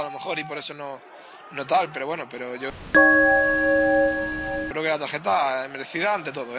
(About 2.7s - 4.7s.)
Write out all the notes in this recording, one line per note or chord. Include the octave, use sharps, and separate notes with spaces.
D#4 C#5 G5 G#6